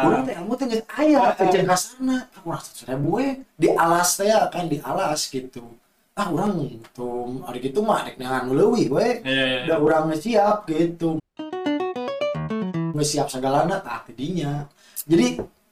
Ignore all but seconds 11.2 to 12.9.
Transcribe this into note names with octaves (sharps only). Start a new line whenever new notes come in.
D#4
F#4
D4
F#4
B3
C#5
D5
D#2
A3
F#3
E3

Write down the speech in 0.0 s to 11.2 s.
urang teh ilmu teh geus aya jeung ka sana aku urang 100 ribu we di alas teh ya kan di alas gitu. Ah urang tuh hari gitu mah dek dengan leuwih we udah urang geus siap gitu.